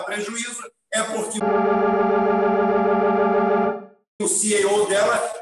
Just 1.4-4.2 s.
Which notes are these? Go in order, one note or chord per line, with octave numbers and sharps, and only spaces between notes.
G3 A3 G#4 D5 F5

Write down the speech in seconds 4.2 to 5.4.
o CEO dela